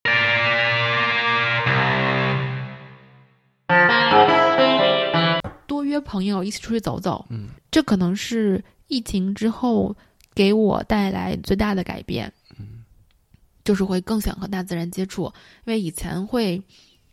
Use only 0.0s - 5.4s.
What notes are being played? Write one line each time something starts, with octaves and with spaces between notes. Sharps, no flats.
A#4 D5
C2
F3
A#3
G#2
E4
C4
G3
E3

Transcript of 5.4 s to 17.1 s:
多约朋友一起出去走走。嗯这可能是疫情之后给我带来最大的改变。嗯就是会更想和大自然接触，因为以前会，